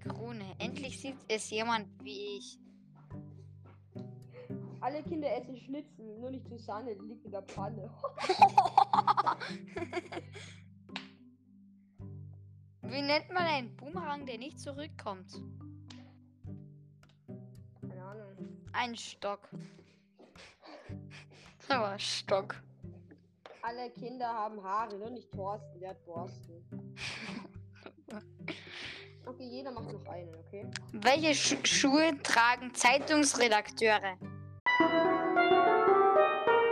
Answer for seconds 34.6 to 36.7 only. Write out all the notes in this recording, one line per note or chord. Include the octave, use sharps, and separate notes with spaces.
B5
E4
F#4
F5
F#4
A4
G4
D#5
A#4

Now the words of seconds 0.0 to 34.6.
Krone. Endlich sieht es jemand wie ich. Alle Kinder essen Schnitzel, nur nicht Susanne, die liegt in der Pfanne. Wie nennt man einen Boomerang, der nicht zurückkommt? Keine Ahnung. Ein Stock. Aber Stock. Alle Kinder haben Haare, nur nicht Thorsten, der hat Borsten. Okay, jeder macht noch einen, okay? Welche Schu Schuhe tragen Zeitungsredakteure?